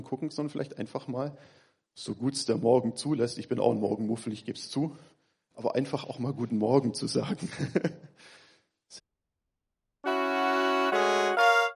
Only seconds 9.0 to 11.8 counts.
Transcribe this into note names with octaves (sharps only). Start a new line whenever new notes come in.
C#4 E4 F#4
G#3 A3 C#4 F#4 G#4
A#4 C#5 F5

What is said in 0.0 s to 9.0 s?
gucken, sondern vielleicht einfach mal, so gut es der Morgen zulässt, ich bin auch ein Morgenmuffel, ich gebe es zu, aber einfach auch mal guten Morgen zu sagen. Es